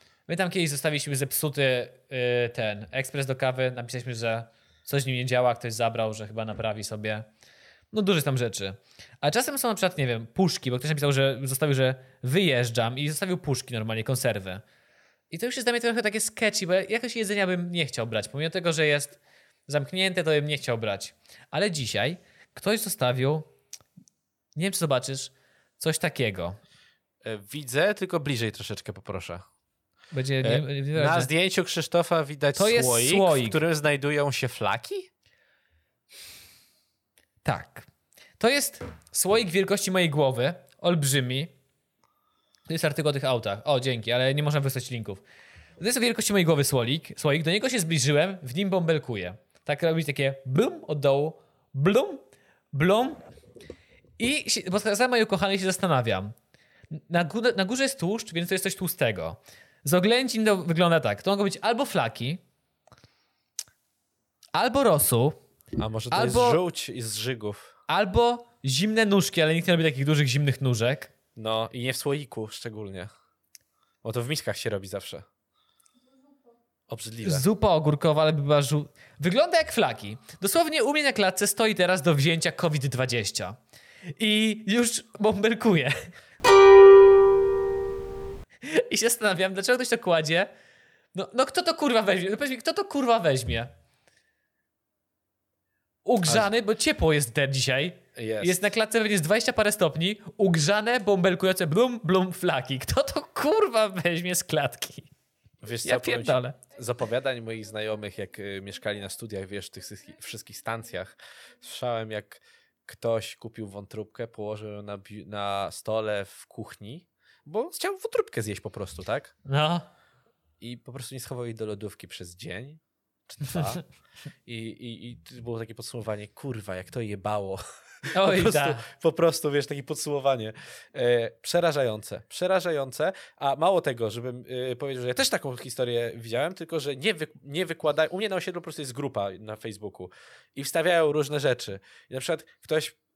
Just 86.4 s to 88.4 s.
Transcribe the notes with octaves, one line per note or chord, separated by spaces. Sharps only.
G4 A#4 B4